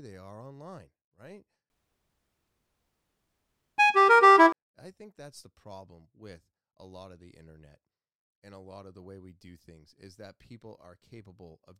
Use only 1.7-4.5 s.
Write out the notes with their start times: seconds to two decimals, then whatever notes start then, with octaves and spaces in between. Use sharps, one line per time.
3.79 G#5
3.95 G4
4.09 A#4
4.22 G4
4.38 E4